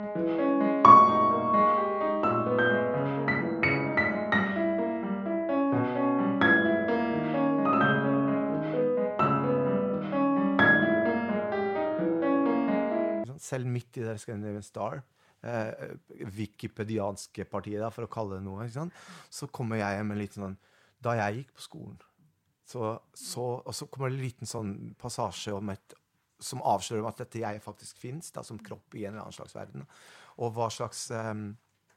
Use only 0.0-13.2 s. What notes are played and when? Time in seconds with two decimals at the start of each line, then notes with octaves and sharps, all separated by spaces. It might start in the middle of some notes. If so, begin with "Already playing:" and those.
Already playing: G#3
0.15 E3
0.38 C#4
0.60 G#3
0.85 B2 C#6
1.08 D#4
1.31 A#3
1.54 G#3
1.77 G4
2.01 D#4
2.23 A#2 E6
2.46 B3
2.59 G6
2.70 G#3
2.94 C#3
3.17 A#3
3.28 B6
3.40 E3
3.62 C#3 C#7
3.86 D#4
3.97 B6
4.09 G#3
4.32 G3 A#6
4.56 E4
4.78 A#3
5.03 G3
5.26 E4
5.49 C#4
5.72 B2
5.95 C#4
6.19 G3
6.41 E3 G#6
6.65 E4
6.88 A#3
7.11 D#3
7.34 C#4
7.58 G#3
7.65 D#6
7.73 E6
7.80 C#3 G6
8.04 C#4
8.28 G#3
8.50 D#3
8.73 B3
8.97 G#3
9.19 C#3 E6
9.44 B3
9.66 G3
9.90 D#3
10.12 C#4
10.36 G3
10.59 D#3 G#6
10.82 E4
11.05 A#3
11.29 G#3
11.52 G4
11.75 D#4
11.98 E3
12.22 C#4
12.46 A#3
12.68 G#3
12.91 E4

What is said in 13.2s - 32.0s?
Selv midt i der Scandinavian Star eh, wikipedianske partiet, for å kalle det noe, så kommer jeg med en liten sånn Da jeg gikk på skolen, så, så, og så kommer det en liten sånn passasje om et som avslører at dette jeg faktisk fins, som kropp i en eller annen slags verden. Og hva slags um,